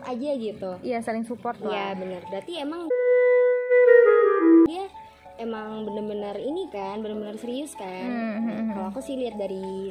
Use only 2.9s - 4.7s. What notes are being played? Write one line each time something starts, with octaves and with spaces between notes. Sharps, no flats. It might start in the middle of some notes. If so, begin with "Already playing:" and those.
Already playing: B4
B4
A#4
G#4
G4
E4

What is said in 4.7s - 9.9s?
dia emang bener-bener ini kan, bener-bener serius kan. Hmm, hmm, hmm. Kalau aku sih lihat dari